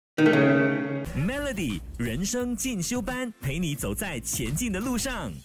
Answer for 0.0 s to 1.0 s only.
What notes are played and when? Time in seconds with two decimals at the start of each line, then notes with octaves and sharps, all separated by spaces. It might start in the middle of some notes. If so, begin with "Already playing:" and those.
0.18 D#3
0.26 A3
0.33 C#3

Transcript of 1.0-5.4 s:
Melody 人生进修班，陪你走在前进的路上。